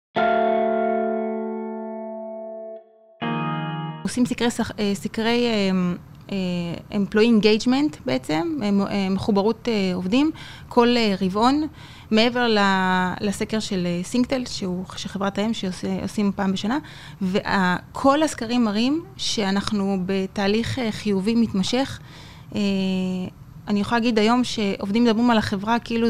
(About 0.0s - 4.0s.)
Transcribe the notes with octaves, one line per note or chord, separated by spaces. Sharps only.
A3 F#4 F5
D#3 F3 A#3 G#4 D#5